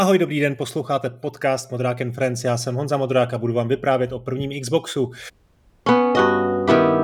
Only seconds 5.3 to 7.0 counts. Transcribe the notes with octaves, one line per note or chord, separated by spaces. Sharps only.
B3 C#4
G2 F#4 D#5
D#3 B3 E4 G4